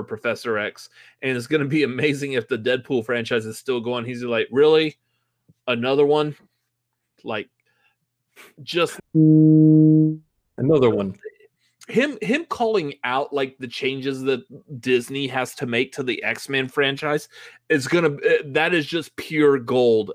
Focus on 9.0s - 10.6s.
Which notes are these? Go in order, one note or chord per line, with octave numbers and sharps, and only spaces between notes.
D#3